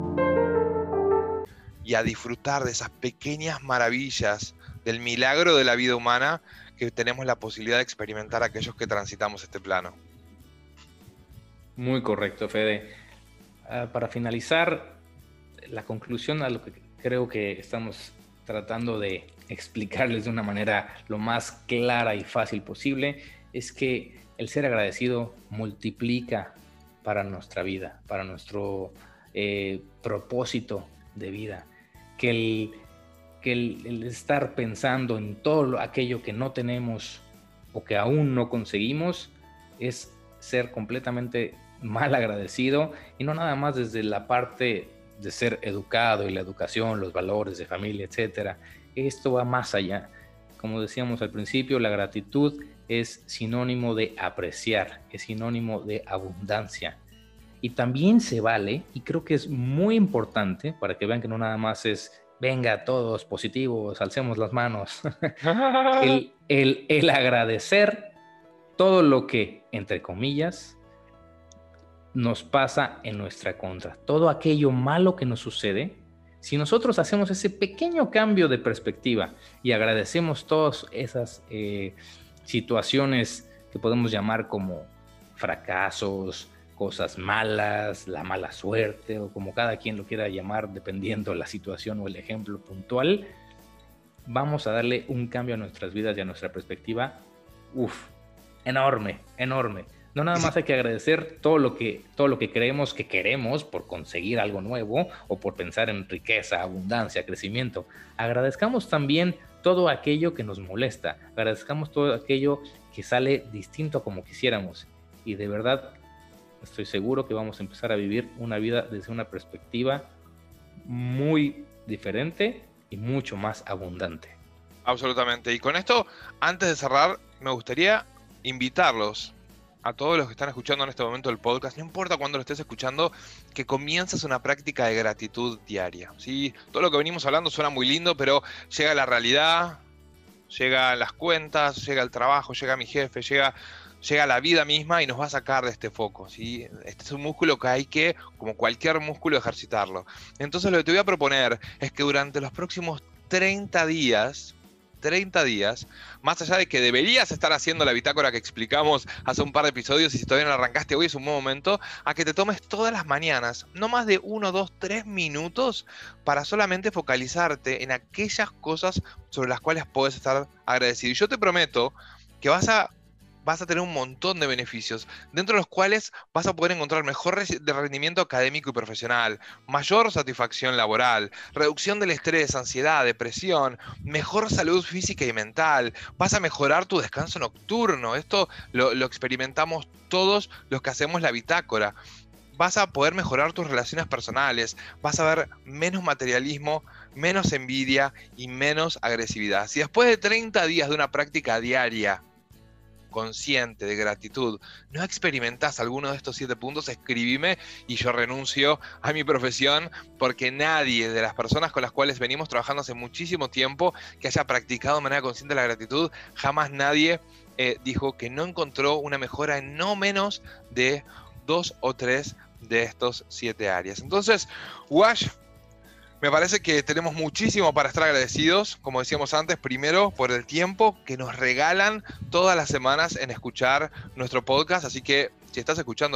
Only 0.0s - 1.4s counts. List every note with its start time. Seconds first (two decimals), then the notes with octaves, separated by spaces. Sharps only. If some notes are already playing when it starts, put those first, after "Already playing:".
Already playing: F2 D3 F3 A3
0.18 C5
0.36 A#4
0.55 A4
0.74 A4
0.92 G4
1.11 A4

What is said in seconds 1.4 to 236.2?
y a disfrutar de esas pequeñas maravillas del milagro de la vida humana que tenemos la posibilidad de experimentar aquellos que transitamos este plano. Muy correcto, Fede. Ah, para finalizar, la conclusión a lo que creo que estamos tratando de explicarles de una manera lo más clara y fácil posible es que el ser agradecido multiplica para nuestra vida, para nuestro eh, propósito de vida. Que, el, que el, estar pensando en todo aquello que no tenemos o que aún no conseguimos es ser completamente mal agradecido y no nada más desde la parte de ser educado y la educación, los valores de familia, etcétera. Esto va más allá. Como decíamos al principio, la gratitud es sinónimo de apreciar, es sinónimo de abundancia. Y también se vale, y creo que es muy importante para que vean que no nada más es, venga, todos positivos, alcemos las manos, el, el, el agradecer todo lo que, entre comillas, nos pasa en nuestra contra. Todo aquello malo que nos sucede, si nosotros hacemos ese pequeño cambio de perspectiva y agradecemos todas esas eh, situaciones que podemos llamar como fracasos, cosas malas, la mala suerte o como cada quien lo quiera llamar dependiendo la situación o el ejemplo puntual, vamos a darle un cambio a nuestras vidas y a nuestra perspectiva. Uf, enorme, enorme. No nada más hay que agradecer todo lo que, todo lo que creemos que queremos por conseguir algo nuevo o por pensar en riqueza, abundancia, crecimiento. Agradezcamos también todo aquello que nos molesta. Agradezcamos todo aquello que sale distinto a como quisiéramos. Y de verdad estoy seguro que vamos a empezar a vivir una vida desde una perspectiva muy diferente y mucho más abundante. Absolutamente. Y con esto, antes de cerrar, me gustaría invitarlos a todos los que están escuchando en este momento el podcast, no importa cuándo lo estés escuchando, que comiences una práctica de gratitud diaria. ¿sí? Todo lo que venimos hablando suena muy lindo, pero llega la realidad, llega las cuentas, llega el trabajo, llega mi jefe, llega, llega la vida misma y nos va a sacar de este foco. ¿sí? Este es un músculo que hay que, como cualquier músculo, ejercitarlo. Entonces lo que te voy a proponer es que durante los próximos 30 días, 30 días, más allá de que deberías estar haciendo la bitácora que explicamos hace un par de episodios y si todavía no arrancaste hoy es un buen momento, a que te tomes todas las mañanas, no más de 1, 2, 3 minutos para solamente focalizarte en aquellas cosas sobre las cuales puedes estar agradecido. Y yo te prometo que vas a vas a tener un montón de beneficios, dentro de los cuales vas a poder encontrar mejor rendimiento académico y profesional, mayor satisfacción laboral, reducción del estrés, ansiedad, depresión, mejor salud física y mental, vas a mejorar tu descanso nocturno, esto lo, lo experimentamos todos los que hacemos la bitácora vas a poder mejorar tus relaciones personales, vas a ver menos materialismo, menos envidia y menos agresividad. Si después de 30 días de una práctica diaria consciente de gratitud, no experimentás alguno de estos siete puntos, escribime y yo renuncio a mi profesión porque nadie de las personas con las cuales venimos trabajando hace muchísimo tiempo que haya practicado de manera consciente la gratitud, jamás nadie eh, dijo que no encontró una mejora en no menos de dos o tres de estos siete áreas. Entonces, Wash, me parece que tenemos muchísimo para estar agradecidos, como decíamos antes, primero por el tiempo que nos regalan todas las semanas en escuchar nuestro podcast, así que si estás escuchando